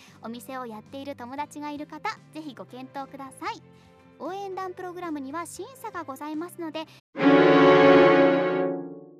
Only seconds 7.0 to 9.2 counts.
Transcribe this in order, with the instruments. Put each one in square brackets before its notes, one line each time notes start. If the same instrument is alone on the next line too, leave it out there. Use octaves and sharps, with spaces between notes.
[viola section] D3 D#3 F3 C#4 F#4 C#5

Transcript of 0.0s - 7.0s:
お店をやっている友達がいる方ぜひご検討ください。応援団プログラムには審査がございますので